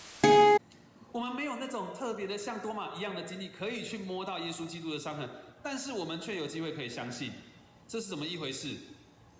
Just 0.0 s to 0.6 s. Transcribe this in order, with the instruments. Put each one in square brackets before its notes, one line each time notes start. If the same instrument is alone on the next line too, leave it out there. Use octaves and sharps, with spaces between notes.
[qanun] G#4